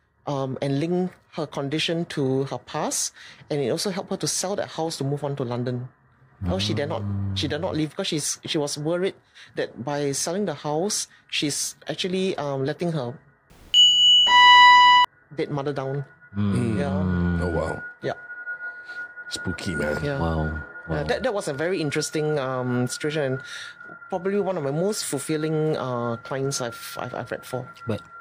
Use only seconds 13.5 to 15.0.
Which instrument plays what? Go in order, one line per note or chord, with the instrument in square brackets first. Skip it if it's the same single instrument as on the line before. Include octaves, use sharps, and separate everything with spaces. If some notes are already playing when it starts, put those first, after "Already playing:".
[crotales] F#7
[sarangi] B5